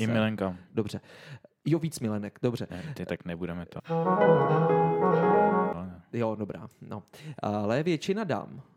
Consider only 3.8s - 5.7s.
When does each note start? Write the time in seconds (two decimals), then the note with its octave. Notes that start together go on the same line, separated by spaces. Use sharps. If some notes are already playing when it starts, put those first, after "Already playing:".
3.89 E3
4.05 F#3 A#4
4.16 G#3
4.21 B4
4.26 E3
4.37 C#3 A#4
4.48 D#3
4.58 E3
4.69 G#4
5.01 F#3 A#4
5.12 E3 A#4
5.23 F#3 G#4
5.33 G#3 A#4
5.50 F#3